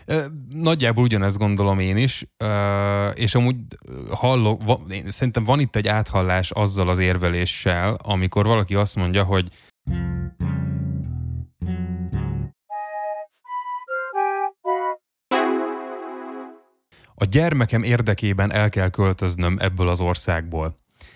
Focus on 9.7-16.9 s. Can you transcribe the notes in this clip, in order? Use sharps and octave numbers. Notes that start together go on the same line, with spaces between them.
C2 F2 F3
F2 C#3 G3
E1
F2 F#3
C#2 G#2 F#3
D#5 G#5
B5
C5 F6
G4 G5 G#5
F#4 D#5 F5 B5
C4 E4 F#4 G#4